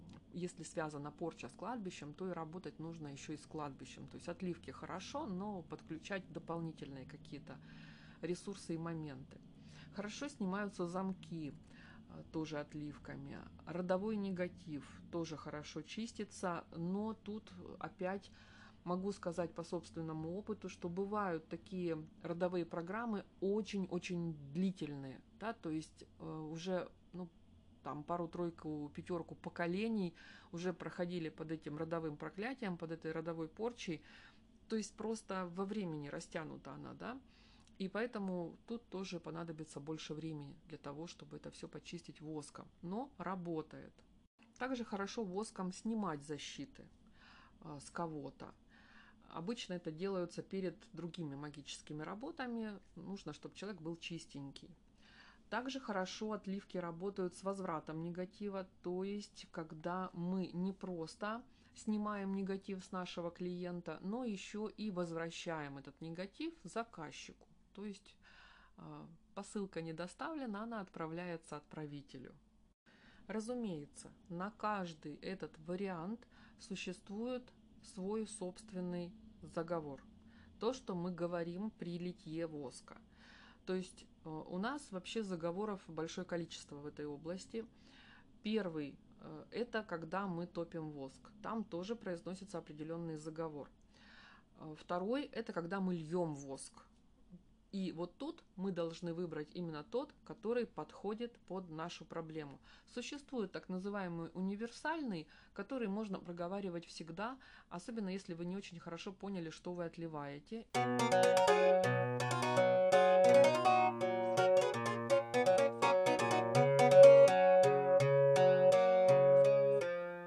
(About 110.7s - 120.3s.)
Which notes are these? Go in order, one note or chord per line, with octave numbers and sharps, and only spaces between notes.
B2 B3
A#3
F#3
B3
A#4
F#3 F4 G#4
B2
B2 F#4
F4
D#4 F#4
F#3
F#3 F4 G#4
B3
B2
C#4
D#4
F4
A#2 D#4 F#4
F#3
F#3 F#4 A#4
C#5
G#4 B4
A#2
F4 G#4
A#2 C#4 F4
B3
F#3
A#3 C#4
F#3 A#3 C#4
B3 D#4
A#2 G#4
D#4 F#4
C#3 B3
B3
F#3
A#3 C#4
F#3
C#3
C#3
F#3
F#3 A#3
C#3
G#3
F3